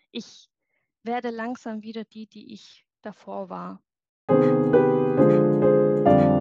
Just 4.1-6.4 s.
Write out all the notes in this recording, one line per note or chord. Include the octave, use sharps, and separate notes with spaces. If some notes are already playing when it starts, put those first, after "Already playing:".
C3 D#3 B3 G#4 C5
G4 B4
D3 F3 G#3 G#4 C5
G#4 C5
F2 D3 G3 D5 F5